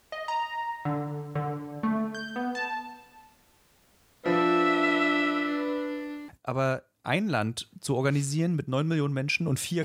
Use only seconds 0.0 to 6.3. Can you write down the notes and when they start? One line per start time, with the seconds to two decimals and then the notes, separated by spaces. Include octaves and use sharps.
0.12 D#5
0.28 A#5
0.85 D3
1.35 D3
1.83 A3
2.14 G6
2.36 B3
2.55 A5
4.26 F3 D4 B4 E5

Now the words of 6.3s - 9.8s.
aber ein Land zu organisieren mit neun Millionen Menschen und vier.